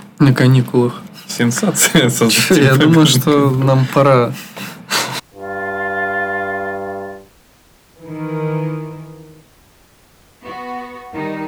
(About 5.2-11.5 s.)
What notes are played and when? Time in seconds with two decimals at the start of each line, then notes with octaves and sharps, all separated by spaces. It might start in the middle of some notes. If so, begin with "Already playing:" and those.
5.34 G2 F4
8.00 D#3 E3
10.43 B3 F#4
11.13 D#3 G3 D#4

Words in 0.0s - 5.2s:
На каникулах. Сенсация. Создатель Я думаю, что нам пора